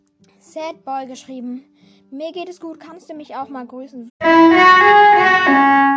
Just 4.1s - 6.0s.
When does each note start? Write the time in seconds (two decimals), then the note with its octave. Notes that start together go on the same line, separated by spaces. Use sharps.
4.23 E4
4.55 F#4
4.85 G#4
5.17 F#4
5.47 C#4